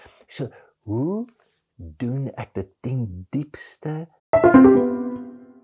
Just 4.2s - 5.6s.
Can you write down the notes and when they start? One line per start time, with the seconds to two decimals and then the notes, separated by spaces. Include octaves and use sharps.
4.33 E5
4.44 F4
4.54 C4
4.64 G4
4.75 B3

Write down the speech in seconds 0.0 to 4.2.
So hoe doen ek dit ten diepste